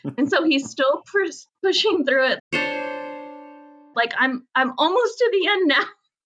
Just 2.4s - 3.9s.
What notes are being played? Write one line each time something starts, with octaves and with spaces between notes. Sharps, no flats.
D4 C5 C#5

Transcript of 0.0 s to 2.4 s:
And so he's still pers- pushing through it.